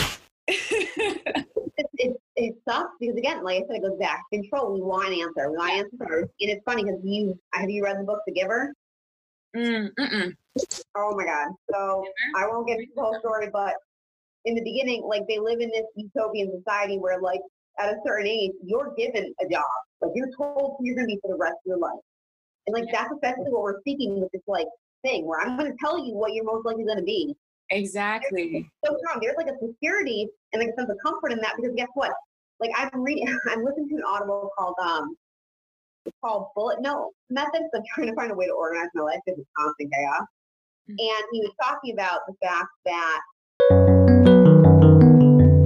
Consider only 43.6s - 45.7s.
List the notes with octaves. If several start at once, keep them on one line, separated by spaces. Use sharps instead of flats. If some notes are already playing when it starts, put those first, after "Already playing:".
Already playing: B4 C#5
F#2
F#2
B3
F#3 B4
D#3
F#2
D#3
B3
D3
F2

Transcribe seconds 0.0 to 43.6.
it, it, it sucks because again, like I said, it goes back control. We want an answer. We want an answer first. And it's funny because you have you read the book The Giver? Mm. Oh my god! So I won't get into the whole story, but in the beginning, like they live in this utopian society where, like, at a certain age, you're given a job. Like you're told who you're going to be for the rest of your life, and like that's essentially what we're seeking with this like thing, where I'm going to tell you what you're most likely going to be. Exactly. So strong. There's like a security and like a sense of comfort in that because guess what? Like I'm reading, I'm listening to an audible called um, it's called Bullet Note Method. So I'm trying to find a way to organize my life because it's constant chaos. Mm-hmm. And he was talking about the fact that